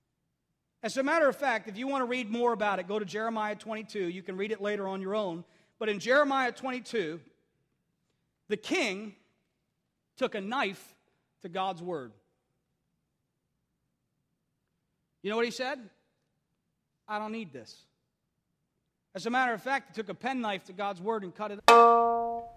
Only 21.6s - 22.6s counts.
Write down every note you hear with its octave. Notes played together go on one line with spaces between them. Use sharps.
A#3